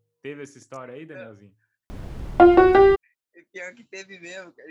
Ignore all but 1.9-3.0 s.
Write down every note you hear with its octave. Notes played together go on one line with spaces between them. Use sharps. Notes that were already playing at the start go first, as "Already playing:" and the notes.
F4
F#4
G4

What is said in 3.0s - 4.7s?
É, pior que teve mesmo, cara.